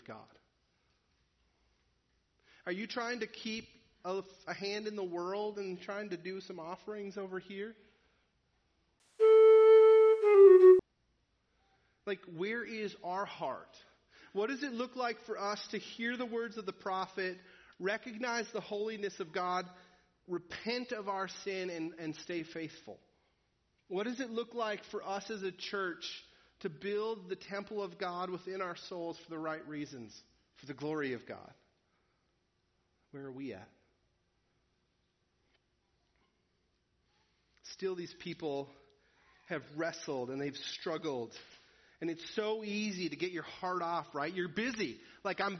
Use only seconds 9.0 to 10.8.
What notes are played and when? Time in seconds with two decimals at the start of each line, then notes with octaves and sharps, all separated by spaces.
9.20 A4
10.22 G#4
10.34 G4
10.47 F#4
10.60 F#4